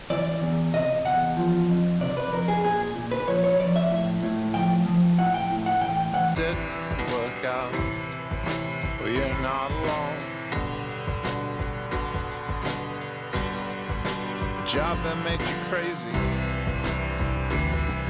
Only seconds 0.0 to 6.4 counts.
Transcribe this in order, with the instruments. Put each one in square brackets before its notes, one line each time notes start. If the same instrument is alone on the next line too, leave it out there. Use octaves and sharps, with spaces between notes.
[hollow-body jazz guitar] E3 D5
E2
C3 D#5
E2 F#5
F3
F2
C3 D5
B4
F2 A#4
G#4
A#2 G#4
A#2
B4
F3 C#5
C#5
F3 D5
E5
A2
A2
F3 G5
F3
A2 F#5
G5
A2
F#5
E3 G5
G5
E3 F#5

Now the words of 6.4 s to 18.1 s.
didn't work out. Well, you're not alone. Job that made you crazy.